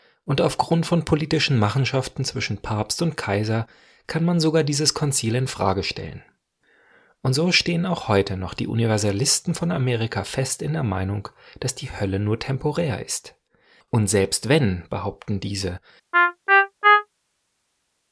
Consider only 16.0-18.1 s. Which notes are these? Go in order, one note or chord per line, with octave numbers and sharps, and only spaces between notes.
F4
G4
G#4